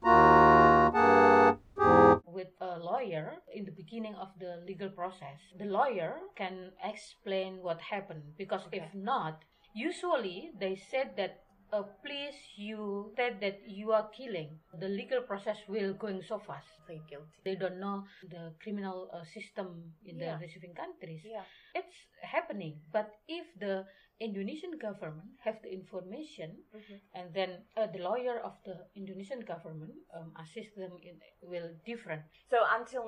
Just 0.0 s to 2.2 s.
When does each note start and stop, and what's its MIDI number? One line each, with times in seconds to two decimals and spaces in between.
0.04 0.87 39
0.04 0.87 58
0.04 0.87 65
0.04 0.87 66
0.04 0.87 82
0.94 1.49 43
0.94 1.49 58
0.94 1.49 68
0.94 1.49 78
0.94 1.49 81
1.79 2.12 40
1.79 2.12 44
1.79 2.12 67
1.79 2.12 68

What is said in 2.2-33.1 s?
with a lawyer in the beginning of the legal process. The lawyer can explain what happened because if not, usually they said that. Uh, please, you said that you are killing. The legal process will going so fast. Plead guilty. They don't know the criminal uh, system in Yeah. the receiving countries Yeah. it's happening but if the indonesian government have the information Mhm. and then uh, the lawyer of the indonesian government um, assist them in will different So until